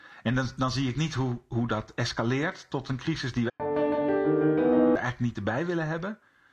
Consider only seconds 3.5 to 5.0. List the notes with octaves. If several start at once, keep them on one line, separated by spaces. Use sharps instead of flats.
D3 D4
D4
D3 D4
G4
D#3
D#3
E3 B3
D#4